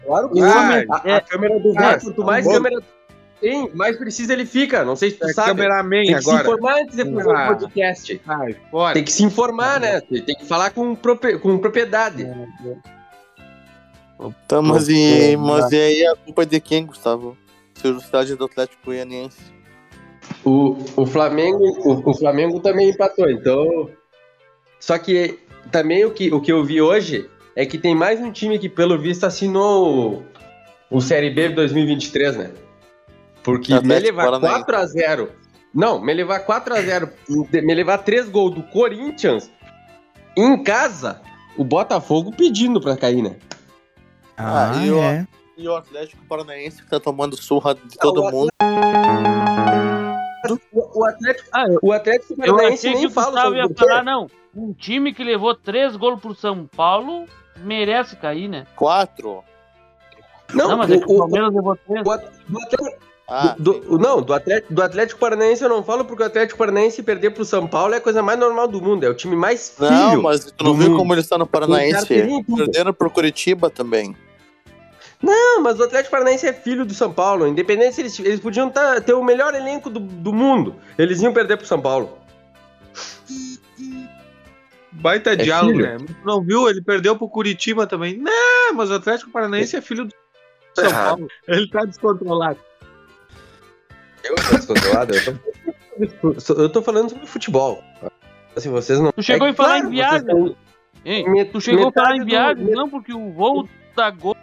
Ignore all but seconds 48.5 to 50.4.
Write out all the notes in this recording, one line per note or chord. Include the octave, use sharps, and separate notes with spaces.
G#3 G#5
G#3
G#5
G#3 G#5
A2 A5
G#3 G#5
G#3
G#5
A2
F#5
G#3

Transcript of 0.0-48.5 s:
Claro que Ai, a, a câmera do Ah, VAR, quanto mais tá câmera tem, mais preciso ele fica. Não sei se tu É sabe. cameraman tem que se agora. informar antes de fazer Ah. o podcast. Ai, fora. Tem que se informar, né? Tem tem que falar com, propriedade. Tá, mas e, mas e aí a culpa é de quem, Gustavo? Estádio do Atlético Goianiense. O, o Flamengo, o, o Flamengo também empatou, então. Só que também o que, o que eu vi hoje é que tem mais um time que, pelo visto, assinou o, o Série B 2023, né? Porque me Atlético levar Paranaense. 4x0. Não, me levar 4x0, me levar 3 gols do Corinthians em casa, o Botafogo pedindo pra cair, né? Ah, Ah, e o- é. E o Atlético Paranaense que tá tomando surra de todo o mundo.